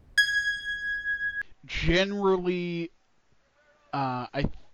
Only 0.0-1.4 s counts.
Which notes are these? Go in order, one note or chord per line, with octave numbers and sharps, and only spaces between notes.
G#6